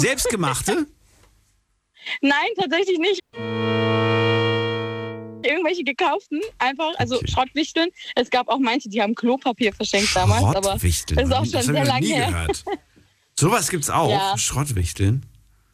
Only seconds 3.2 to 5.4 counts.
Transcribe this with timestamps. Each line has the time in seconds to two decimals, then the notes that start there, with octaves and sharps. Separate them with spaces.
3.38 A2 A3 A#4